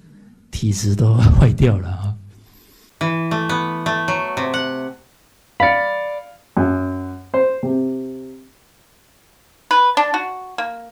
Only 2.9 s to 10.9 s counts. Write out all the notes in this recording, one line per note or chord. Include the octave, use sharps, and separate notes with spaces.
E3
A3
B3
A3
F#3
C3
F#5
D5 F5 B5 C#7
F#2
C5
C3
B4
D4
F#4
A#3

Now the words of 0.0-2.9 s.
体质都 坏掉了啊！